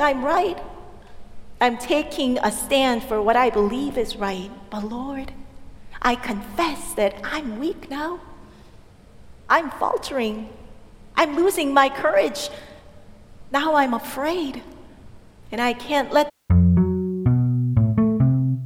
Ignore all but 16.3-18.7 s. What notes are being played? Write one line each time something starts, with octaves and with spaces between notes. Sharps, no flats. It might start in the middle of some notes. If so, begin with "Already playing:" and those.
F2
F#3
B2
A2
A3
C3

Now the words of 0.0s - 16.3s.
I'm right. I'm taking a stand for what I believe is right. But Lord, I confess that I'm weak now. I'm faltering. I'm losing my courage. Now I'm afraid. And I can't let